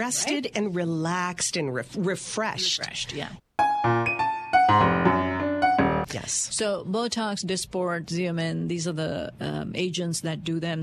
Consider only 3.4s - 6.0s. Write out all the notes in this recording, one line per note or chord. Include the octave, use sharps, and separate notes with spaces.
G#5
A#2
D#7
A5
F#5
G#2
F1
F#2
D4
F#5
D#1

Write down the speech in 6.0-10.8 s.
Yes. So Botox, Dysport, Xeomin, these are the um, agents that do them.